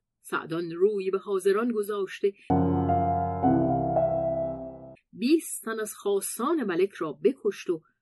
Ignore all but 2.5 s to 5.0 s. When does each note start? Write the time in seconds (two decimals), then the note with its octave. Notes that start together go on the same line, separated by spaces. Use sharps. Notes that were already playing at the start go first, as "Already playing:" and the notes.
Already playing: F#2 C#3 F3 F#5
2.89 F5
3.43 C2 C3 E3 F#5
3.70 F5
3.96 E5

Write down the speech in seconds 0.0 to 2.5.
سعدان روی به حاضران گذاشته